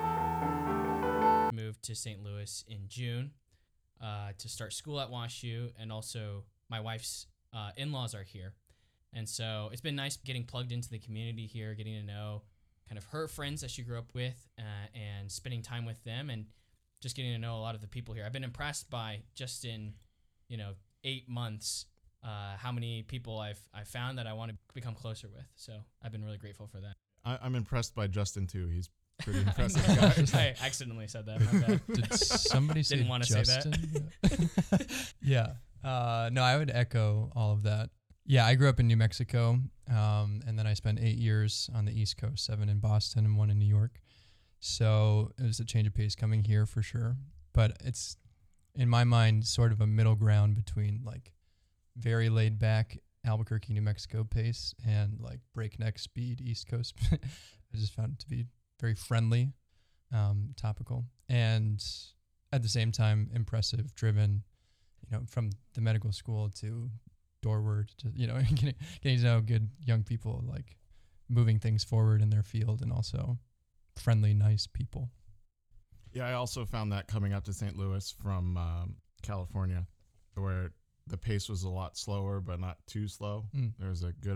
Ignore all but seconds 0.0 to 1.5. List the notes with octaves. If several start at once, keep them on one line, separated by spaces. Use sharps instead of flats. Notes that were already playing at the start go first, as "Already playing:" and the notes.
Already playing: E2 A4
E2 A4
D3 A4
A3 G4
A4
D3
B4
A3
A4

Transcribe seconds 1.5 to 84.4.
moved to St. Louis in June uh, to start school at WashU, and also my wife's uh, in laws are here. And so it's been nice getting plugged into the community here, getting to know kind of her friends that she grew up with, uh, and spending time with them, and just getting to know a lot of the people here. I've been impressed by just in, you know, eight months uh, how many people I've I found that I want to become closer with. So I've been really grateful for that. I, I'm impressed by Justin too. He's pretty impressive guy. I accidentally said that. Did somebody say Didn't wanna say that. Yeah. Uh, no, I would echo all of that. Yeah, I grew up in New Mexico, um, and then I spent eight years on the East Coast, seven in Boston and one in New York. So it was a change of pace coming here for sure. But it's, in my mind, sort of a middle ground between like very laid back Albuquerque, New Mexico pace and like breakneck speed East Coast. I just found it to be very friendly, um, topical, and at the same time impressive, driven. You know, from the medical school to doorward to you know getting, getting to know good young people, like moving things forward in their field, and also friendly, nice people. Yeah, I also found that coming up to St. Louis from um, California, where the pace was a lot slower, but not too slow. Mm. There was a good